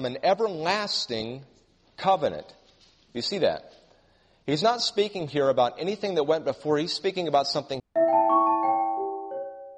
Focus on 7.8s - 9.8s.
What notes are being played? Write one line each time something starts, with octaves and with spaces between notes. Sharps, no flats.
E4 E5
G5
A5
E4 C#6
A5
C#5 G5
G4
C#5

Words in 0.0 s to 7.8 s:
an everlasting covenant You see that? He's not speaking here about anything that went before. He's speaking about something